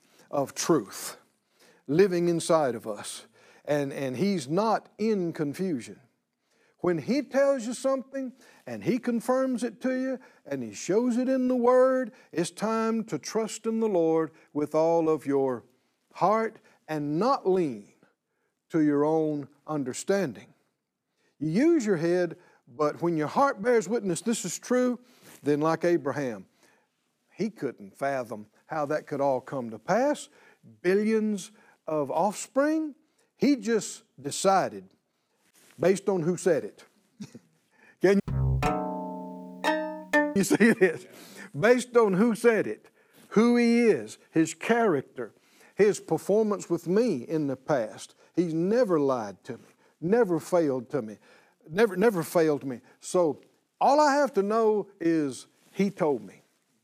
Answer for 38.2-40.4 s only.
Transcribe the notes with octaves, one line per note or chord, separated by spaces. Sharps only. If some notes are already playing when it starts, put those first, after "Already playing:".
C2 F#2
D3 D#3 F#3 C4
D#4 A5 A#5
D4